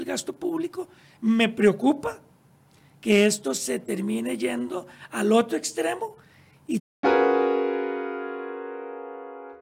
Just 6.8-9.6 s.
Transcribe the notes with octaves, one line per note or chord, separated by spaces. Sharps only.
C#4 F4 F#4 G#4 A#4 B4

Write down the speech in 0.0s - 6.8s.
gasto público. Me preocupa que esto se termine yendo al otro extremo y